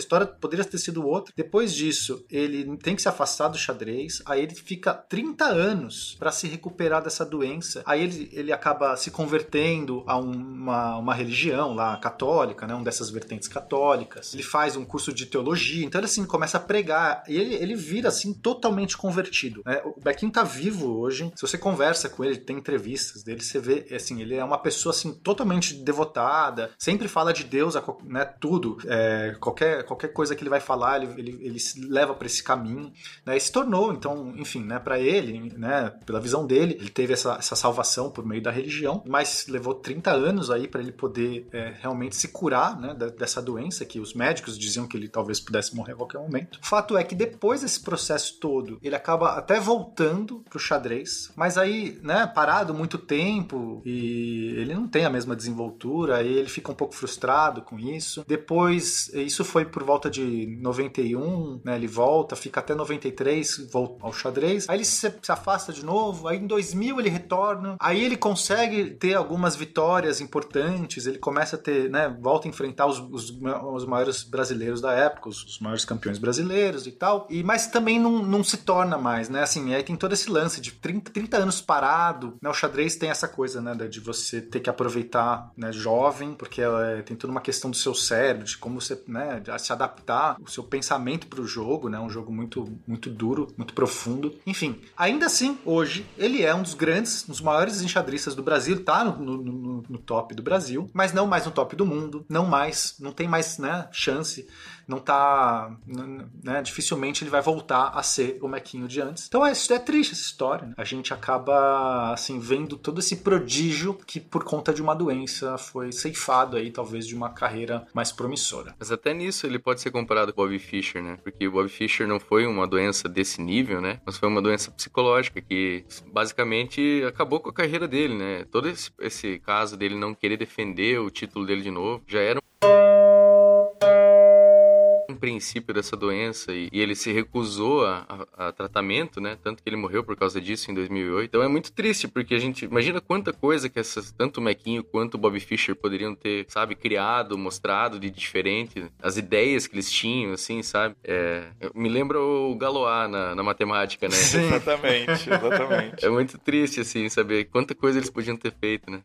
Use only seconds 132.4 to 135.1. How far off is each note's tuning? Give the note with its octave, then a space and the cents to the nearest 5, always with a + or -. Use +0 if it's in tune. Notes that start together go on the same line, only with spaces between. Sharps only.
G#3 -45
G#3 -45